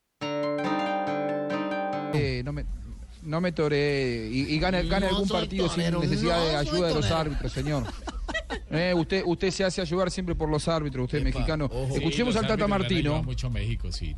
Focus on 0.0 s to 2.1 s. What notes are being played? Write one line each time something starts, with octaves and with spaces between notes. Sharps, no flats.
D3 A#5
C6
G5
G3 C4 D#4 A5
F5
G5
D3 G5
A5
G3 C4 D#4 G5
G5
D3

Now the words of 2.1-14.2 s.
toré, no me, no me toré y, y gane, gane No algún partido torero, sin necesidad no de ayuda de los árbitros, señor. Eh, usted, usted se hace ayudar siempre por los árbitros, usted mexicano. Escuchemos Sí, al Tata Martino. mucho México, sí.